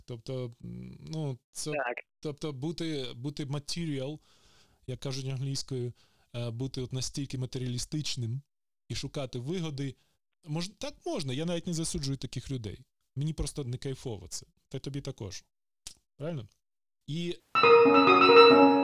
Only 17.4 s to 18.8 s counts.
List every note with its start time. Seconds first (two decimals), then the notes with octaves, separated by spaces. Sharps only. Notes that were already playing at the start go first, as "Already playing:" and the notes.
17.55 E6
17.63 A#4 D#6
17.85 C#4
17.94 E6
18.07 F#4 D#6
18.21 E6
18.29 A#4
18.36 E6
18.50 C#4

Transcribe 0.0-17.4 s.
Тобто, ну, це, так. тобто бути бути матеріал, як кажуть англійською, е, бути от настільки матеріалістичним і шукати вигоди. Мож, так можна, я навіть не засуджую таких людей. Мені просто не кайфово це. Та тобі також. Правильно? І